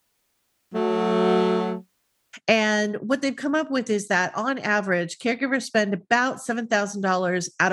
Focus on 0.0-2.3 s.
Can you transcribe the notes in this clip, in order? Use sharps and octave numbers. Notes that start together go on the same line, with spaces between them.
F#3 A3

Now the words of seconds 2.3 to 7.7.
And what they've come up with is that on average, caregivers spend about $7,000 out